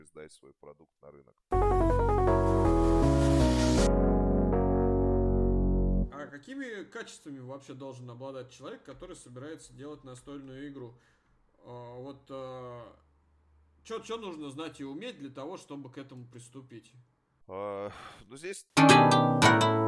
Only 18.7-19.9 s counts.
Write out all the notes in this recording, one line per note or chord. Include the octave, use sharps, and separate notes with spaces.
D#3 C#4 D4 A4
B2 G4 G#5 B5
G4
A2 E4 A#4 F#5
E4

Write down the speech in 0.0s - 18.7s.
издать свой продукт на рынок. А какими качествами вообще должен обладать человек, который собирается делать настольную игру? А, вот что нужно знать и уметь для того, чтобы к этому приступить? Uh, ну, здесь